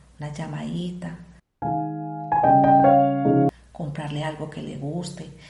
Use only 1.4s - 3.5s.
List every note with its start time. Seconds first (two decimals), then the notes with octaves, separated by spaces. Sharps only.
1.62 D#3 G#3 D#4 F5 G#5
2.32 G#5
2.43 C#3 G3 C#4 D#5 G5
2.64 D#5 G5
2.80 G5
2.84 C#5 F5
3.25 C#3 F3 G#3 D#4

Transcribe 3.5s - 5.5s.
comprarle algo que le guste,